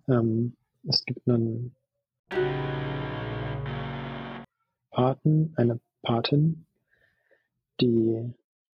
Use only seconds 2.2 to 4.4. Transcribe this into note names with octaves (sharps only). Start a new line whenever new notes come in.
A#1 C#3 F#3 D#4 F#4 G4
A#2 F#3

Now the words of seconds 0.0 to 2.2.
Ähm, es gibt einen